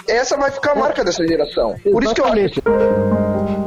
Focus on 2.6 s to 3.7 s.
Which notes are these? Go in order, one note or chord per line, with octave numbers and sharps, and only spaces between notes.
G#3 A#4
C5
A#4
G2
G#3
G3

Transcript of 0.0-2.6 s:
Essa vai ficar a marca dessa geração. Por isso que eu acho.